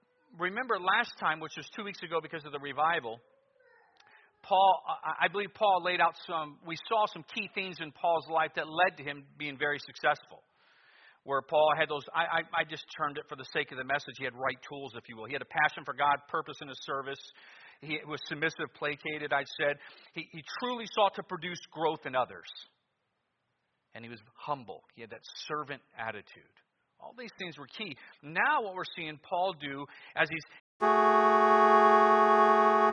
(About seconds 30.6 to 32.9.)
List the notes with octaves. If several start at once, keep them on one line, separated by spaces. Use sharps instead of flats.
A3 F#4 G#4